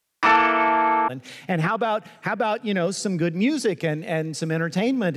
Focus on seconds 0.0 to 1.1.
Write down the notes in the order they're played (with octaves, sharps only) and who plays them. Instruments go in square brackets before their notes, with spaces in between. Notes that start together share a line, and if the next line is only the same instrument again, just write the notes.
[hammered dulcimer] E3 A#3 A4